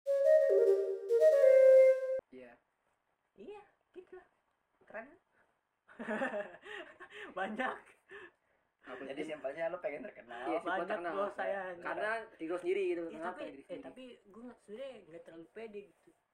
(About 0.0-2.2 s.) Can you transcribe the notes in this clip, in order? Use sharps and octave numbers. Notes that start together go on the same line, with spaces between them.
C#5
D#5
C#5
G4
A#4
G4
A#4
D#5
C#5
C5